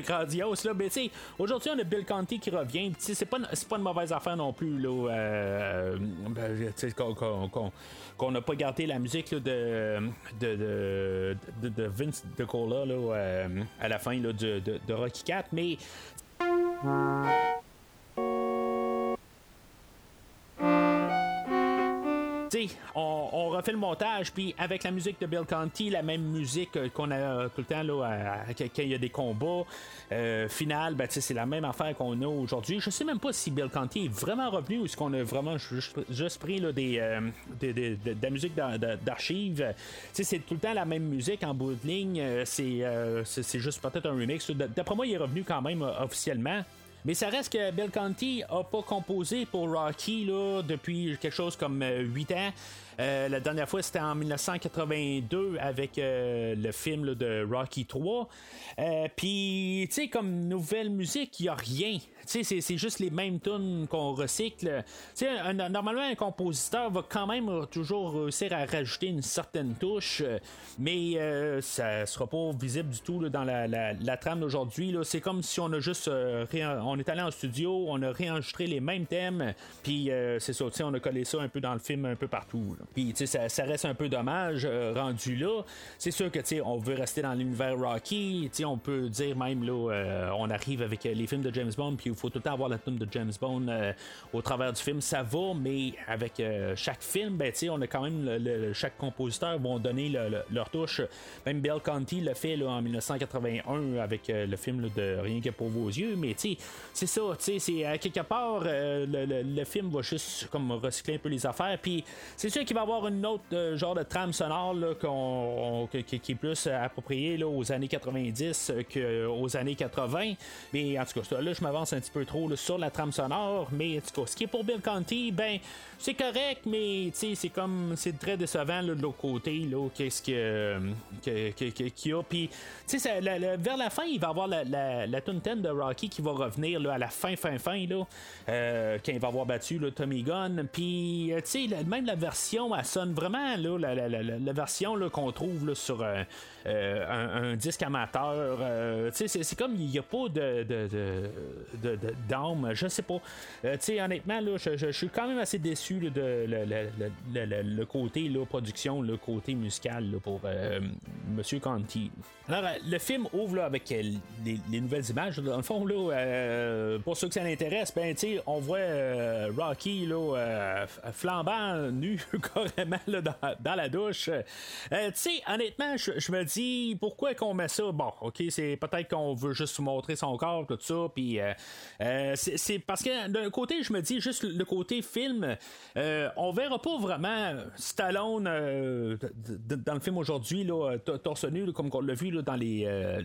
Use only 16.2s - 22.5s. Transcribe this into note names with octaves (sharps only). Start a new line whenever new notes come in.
F4
C#3
A#4 F#5
A#3 F#4 C#5
F3 D4
F#5
C4 F#4
D4